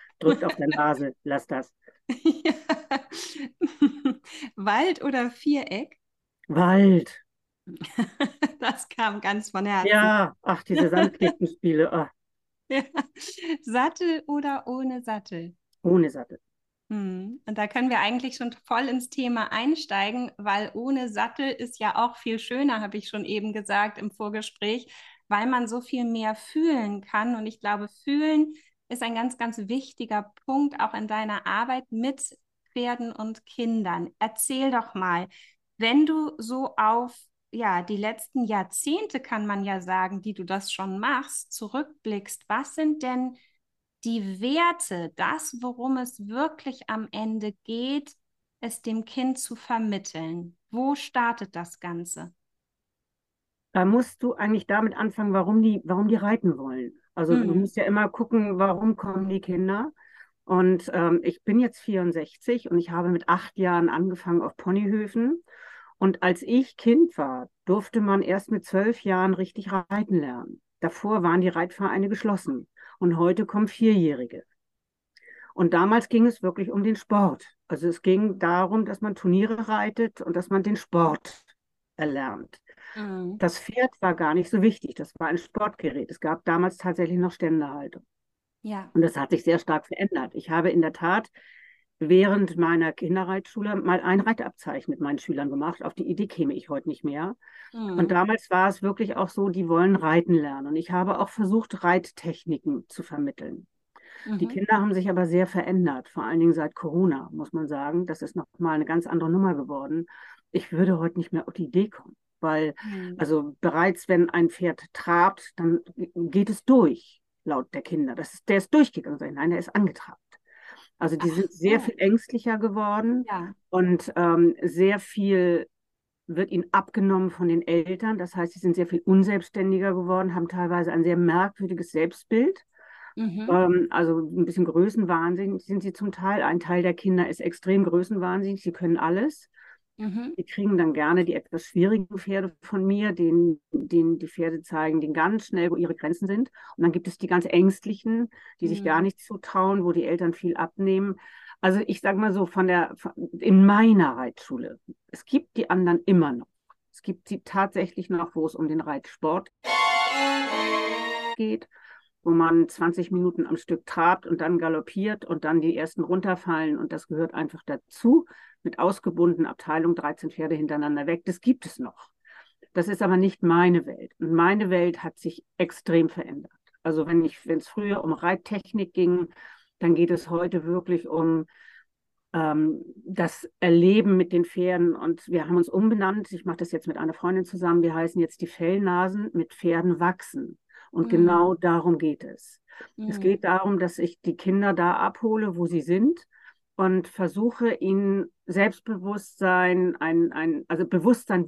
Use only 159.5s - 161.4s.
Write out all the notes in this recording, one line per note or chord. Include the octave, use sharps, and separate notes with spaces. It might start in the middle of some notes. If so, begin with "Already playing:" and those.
F5 F#5 A5 C6 C#6
C#4 G#5 A5 E6 F#6 C7
A3 E4 D#5 C6 C#6
A#3 A#5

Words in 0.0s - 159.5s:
Drückt auf der Nase, lass das. Wald oder Viereck? Wald. das kam ganz von Herzen. Ja, ach, diese Sandklettenspiele. Ja. Sattel oder ohne Sattel? Ohne Sattel. Hm. Und da können wir eigentlich schon voll ins Thema einsteigen, weil ohne Sattel ist ja auch viel schöner, habe ich schon eben gesagt im Vorgespräch, weil man so viel mehr fühlen kann. Und ich glaube, fühlen ist ein ganz, ganz wichtiger Punkt auch in deiner Arbeit mit Pferden und Kindern. Erzähl doch mal, wenn du so auf ja, die letzten Jahrzehnte kann man ja sagen, die du das schon machst, zurückblickst, was sind denn die Werte, das, worum es wirklich am Ende geht, es dem Kind zu vermitteln? Wo startet das Ganze? Da musst du eigentlich damit anfangen, warum die, warum die reiten wollen. Also mhm. du musst ja immer gucken, warum kommen die Kinder. Und ähm, ich bin jetzt 64 und ich habe mit acht Jahren angefangen auf Ponyhöfen. Und als ich Kind war, durfte man erst mit zwölf Jahren richtig reiten lernen. Davor waren die Reitvereine geschlossen und heute kommen Vierjährige. Und damals ging es wirklich um den Sport. Also es ging darum, dass man Turniere reitet und dass man den Sport erlernt. Mhm. Das Pferd war gar nicht so wichtig. Das war ein Sportgerät. Es gab damals tatsächlich noch Ständehaltung. Ja. Und das hat sich sehr stark verändert. Ich habe in der Tat während meiner Kinderreitschule mal ein Reitabzeichen mit meinen Schülern gemacht. Auf die Idee käme ich heute nicht mehr. Mhm. Und damals war es wirklich auch so, die wollen reiten lernen. Und ich habe auch versucht, Reittechniken zu vermitteln. Mhm. Die Kinder haben sich aber sehr verändert, vor allen Dingen seit Corona, muss man sagen. Das ist nochmal eine ganz andere Nummer geworden. Ich würde heute nicht mehr auf die Idee kommen, weil, mhm. also bereits wenn ein Pferd trabt, dann geht es durch, laut der Kinder. Das ist, der ist durchgegangen. Nein, der ist angetrabt. Also die Ach, sind sehr ja. viel ängstlicher geworden ja. und ähm, sehr viel wird ihnen abgenommen von den Eltern. Das heißt, sie sind sehr viel unselbstständiger geworden, haben teilweise ein sehr merkwürdiges Selbstbild. Mhm. Ähm, also ein bisschen größenwahnsinnig sind sie zum Teil. Ein Teil der Kinder ist extrem größenwahnsinnig. Sie können alles. Mhm. Die kriegen dann gerne die etwas schwierigen Pferde von mir, denen, denen die Pferde zeigen, denen ganz schnell, wo ihre Grenzen sind. Und dann gibt es die ganz ängstlichen, die mhm. sich gar nicht zutrauen, wo die Eltern viel abnehmen. Also ich sage mal so, von der, von, in meiner Reitschule, es gibt die anderen immer noch. Es gibt sie tatsächlich noch, wo es um den Reitsport